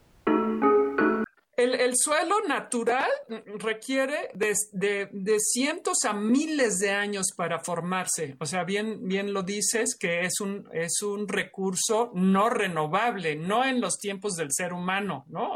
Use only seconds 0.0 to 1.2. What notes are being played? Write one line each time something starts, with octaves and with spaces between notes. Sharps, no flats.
A3 D#4 F#4 A4
C#4 G#4
A3 D#4 F#4 A4 F#6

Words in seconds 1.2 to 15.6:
El, suelo natural requiere de, cientos a miles de años para formarse. O sea, bien, bien lo dices que es un, es un recurso no renovable, no en los tiempos del ser humano, ¿no?